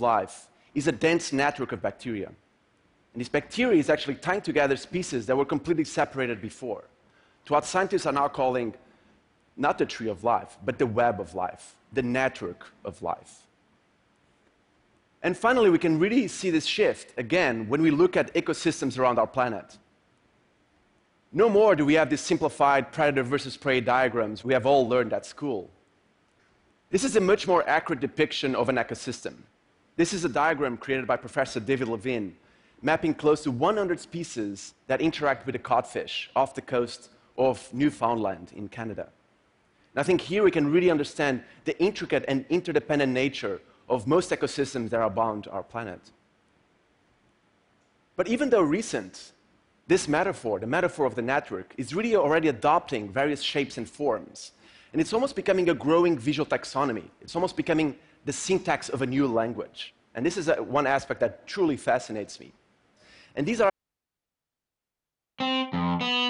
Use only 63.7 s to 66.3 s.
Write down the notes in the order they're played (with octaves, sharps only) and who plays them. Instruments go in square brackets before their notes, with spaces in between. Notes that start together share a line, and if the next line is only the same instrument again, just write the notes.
[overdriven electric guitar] C4
F2
B3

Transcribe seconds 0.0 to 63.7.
life is a dense network of bacteria. And this bacteria is actually tying together species that were completely separated before to what scientists are now calling not the tree of life, but the web of life, the network of life. And finally, we can really see this shift again when we look at ecosystems around our planet. No more do we have these simplified predator versus prey diagrams we have all learned at school. This is a much more accurate depiction of an ecosystem. This is a diagram created by Professor David Lavigne, mapping close to 100 species that interact with the codfish off the coast of Newfoundland in Canada. And I think here we can really understand the intricate and interdependent nature of most ecosystems that are bound our planet. But even though recent, this metaphor, the metaphor of the network, is really already adopting various shapes and forms. And it's almost becoming a growing visual taxonomy. It's almost becoming the syntax of a new language. And this is a, one aspect that truly fascinates me. And these are